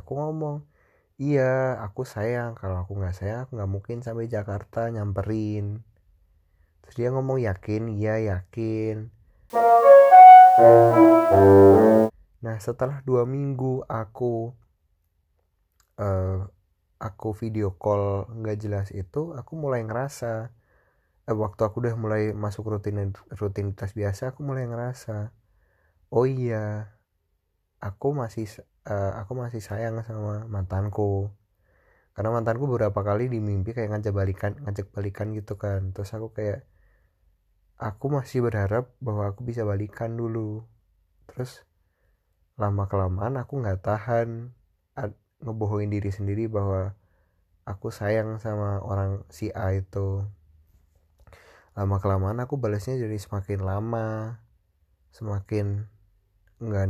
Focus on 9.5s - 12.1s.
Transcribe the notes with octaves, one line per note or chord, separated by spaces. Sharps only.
A#3
C#5
F#5
A#2
E4
G2
A2